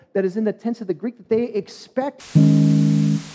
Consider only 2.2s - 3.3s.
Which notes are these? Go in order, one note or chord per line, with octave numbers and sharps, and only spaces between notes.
D#3 G#3 C#4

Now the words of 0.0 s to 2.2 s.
that is in the tense of the Greek that they expect